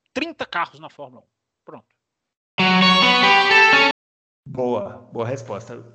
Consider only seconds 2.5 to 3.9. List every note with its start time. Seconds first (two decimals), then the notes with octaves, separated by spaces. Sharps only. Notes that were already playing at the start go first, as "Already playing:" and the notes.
2.59 F#3
2.82 C#5
3.02 B3
3.23 G4
3.51 A4
3.73 C#4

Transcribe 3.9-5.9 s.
Boa, boa resposta.